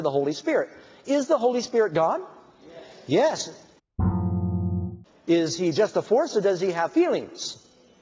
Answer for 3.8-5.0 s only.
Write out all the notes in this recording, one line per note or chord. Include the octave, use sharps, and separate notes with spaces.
F#2 A2 F3